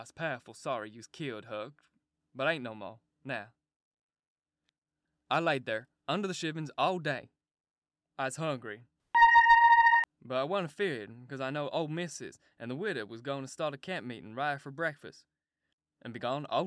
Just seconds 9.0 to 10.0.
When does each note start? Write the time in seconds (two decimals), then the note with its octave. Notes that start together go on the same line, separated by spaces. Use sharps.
9.15 A#5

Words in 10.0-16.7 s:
but I wasn't feared, because I know old missus and the widow was going to start a camp meeting right for breakfast, and be gone all